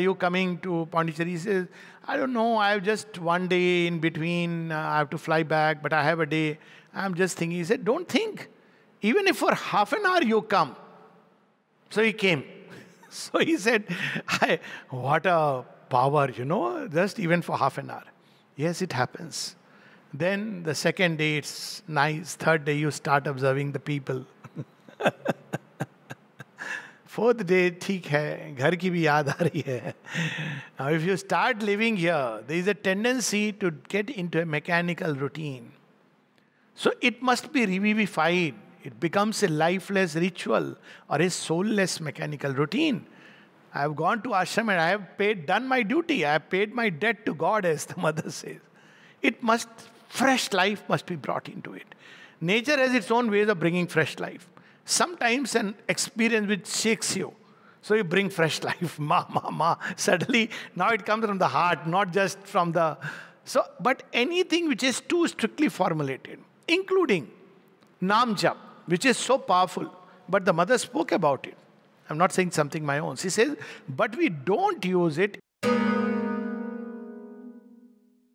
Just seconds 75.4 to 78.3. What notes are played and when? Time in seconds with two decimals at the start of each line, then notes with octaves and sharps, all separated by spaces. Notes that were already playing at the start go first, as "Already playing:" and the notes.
75.63 G#3 A#3 B3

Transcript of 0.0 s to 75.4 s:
you coming to Pondicherry? He says, I don't know, I have just one day in between, uh, I have to fly back, but I have a day. I'm just thinking. He said, Don't think. Even if for half an hour you come. So he came. so he said, What a power, you know, just even for half an hour. Yes, it happens. Then the second day it's nice. Third day you start observing the people. Fourth day, ठीक है घर की भी याद आ रही है Now if you start living here, there is a tendency to get into a mechanical routine. So it must be revivified. It becomes a lifeless ritual or a soulless mechanical routine. I have gone to ashram and I have paid, done my duty. I have paid my debt to God, as the mother says. It must Fresh life must be brought into it. Nature has its own ways of bringing fresh life. Sometimes an experience which shakes you. So you bring fresh life, ma, ma, ma. Suddenly, now it comes from the heart, not just from the. So, but anything which is too strictly formulated, including Nam Jap, which is so powerful, but the mother spoke about it. I'm not saying something my own. She says, but we don't use it